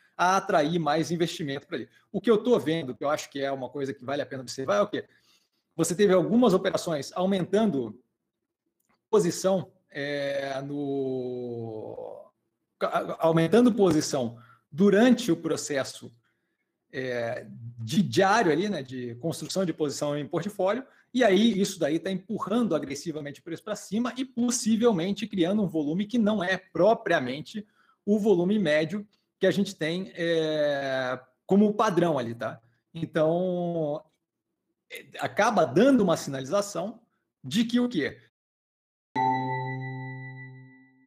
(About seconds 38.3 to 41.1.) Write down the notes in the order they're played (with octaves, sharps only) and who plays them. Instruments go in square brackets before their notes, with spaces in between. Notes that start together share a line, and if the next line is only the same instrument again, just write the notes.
[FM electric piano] C3 B6 [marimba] G5 A5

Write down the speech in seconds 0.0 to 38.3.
a atrair mais investimento para ali. O que eu estou vendo, que eu acho que é uma coisa que vale a pena observar, é o quê? Você teve algumas operações aumentando posição é, no aumentando posição durante o processo é, de diário ali, né, de construção de posição em portfólio, e aí isso daí está empurrando agressivamente o preço para cima e possivelmente criando um volume que não é propriamente o volume médio que a gente tem é, como padrão ali, tá? Então, acaba dando uma sinalização de que o quê?